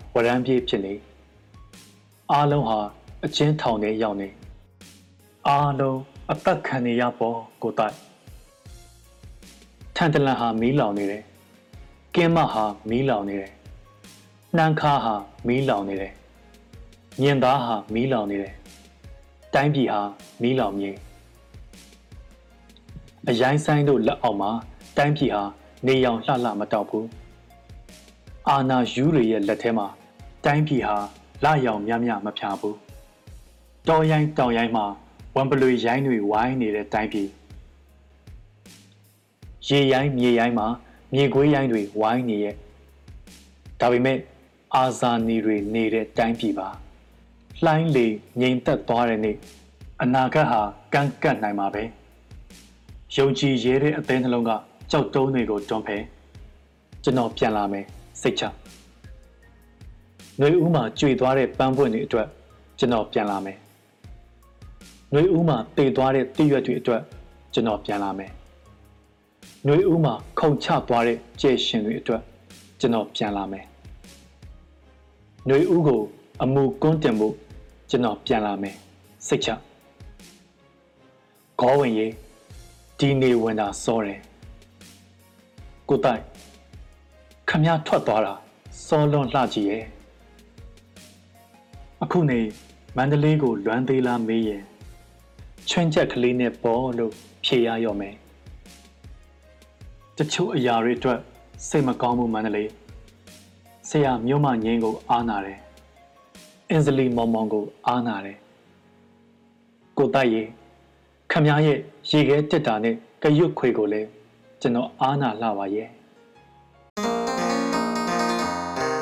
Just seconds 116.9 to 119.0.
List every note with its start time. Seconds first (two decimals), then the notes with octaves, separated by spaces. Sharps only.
116.97 G#3
117.03 A#1 A#3
117.27 C4
117.38 A#2 F3
117.50 C#4
117.73 A#1 D#4
117.96 D#4
118.08 A#2 F3
118.19 D#4
118.29 F4
118.39 F2 D#4
118.77 C3 D#3